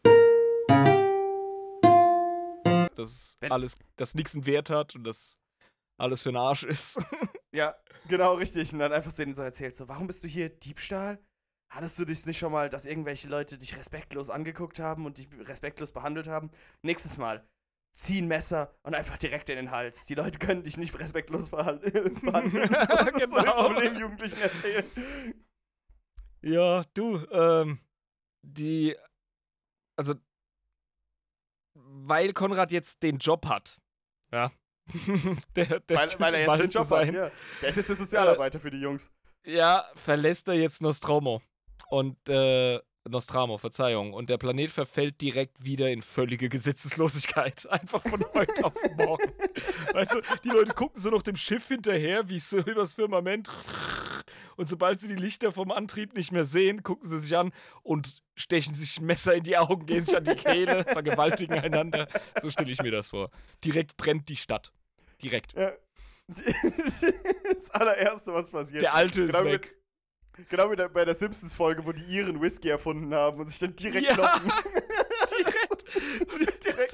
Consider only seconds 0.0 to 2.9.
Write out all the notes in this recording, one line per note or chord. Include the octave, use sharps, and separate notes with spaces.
A#4
C#3
G4
F4
F3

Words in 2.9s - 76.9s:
das alles, dass nichts einen Wert hat und das alles für den Arsch ist. Ja, genau, richtig. Und dann einfach so denen so erzählt, so, warum bist du hier Diebstahl? Hattest du dich nicht schon mal, dass irgendwelche Leute dich respektlos angeguckt haben und dich respektlos behandelt haben? Nächstes Mal, zieh ein Messer und einfach direkt in den Hals. Die Leute können dich nicht respektlos verhal- behandeln. so, so den Genau. Problemjugendlichen erzählen. Ja, du, ähm, die, also, weil Konrad jetzt den Job hat, ja, der, der Weil, weil er jetzt den Job sein, hat. Ja. Der ist jetzt der Sozialarbeiter für die Jungs. ja, verlässt er jetzt Nostromo und, äh, Nostramo, Verzeihung, und der Planet verfällt direkt wieder in völlige Gesetzeslosigkeit, einfach von heute auf morgen. Weißt du, die Leute gucken so noch dem Schiff hinterher, wie es so übers Firmament und sobald sie die Lichter vom Antrieb nicht mehr sehen, gucken sie sich an und stechen sich Messer in die Augen, gehen sich an die Kehle, vergewaltigen einander. So stelle ich mir das vor. Direkt brennt die Stadt. Direkt. Ja. das allererste, was passiert. Der Alte ist genau weg. Mit, genau wie bei der Simpsons-Folge, wo die Iren Whisky erfunden haben und sich dann direkt Ja. kloppen. Direkt. direkt.